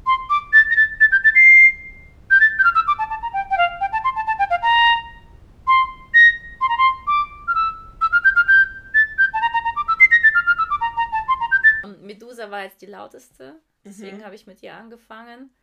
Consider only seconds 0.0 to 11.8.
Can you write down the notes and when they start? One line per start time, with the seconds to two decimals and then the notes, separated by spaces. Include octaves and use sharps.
0.06 C6
0.30 D6
0.53 A6
0.70 A#6
0.76 A6
1.00 A6
1.12 G6
1.24 A6
1.35 C7
2.31 G6
2.40 A6
2.59 G6
2.64 F6
2.75 E6
2.87 D6
2.99 A5
3.10 A5
3.22 A#5
3.33 G5
3.51 G5
3.58 F5
3.81 G5
3.92 A5
4.04 C6
4.16 A5
4.27 A5
4.39 G5
4.50 F5
4.62 A#5
5.67 C6
6.14 A#6
6.61 C6
6.69 A#5
6.78 C6
7.07 D6
7.48 F6
7.55 E6
8.01 E6
8.12 F6
8.24 G6
8.36 F6
8.48 G6
8.94 A6
9.18 G6
9.34 A5
9.41 A#5
9.53 A#5
9.65 A#5
9.76 D6
9.88 E6
10.00 C7
10.11 A#6
10.23 A6
10.34 F6
10.47 F6
10.58 E6
10.70 D6
10.81 A#5
10.97 A#5
11.12 A5
11.28 C6
11.40 A#5
11.51 G6
11.64 A6